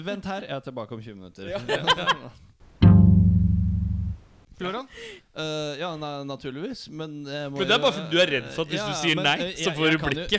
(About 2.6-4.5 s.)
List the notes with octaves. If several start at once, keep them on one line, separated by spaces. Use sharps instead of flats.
D1 G1 G2 F3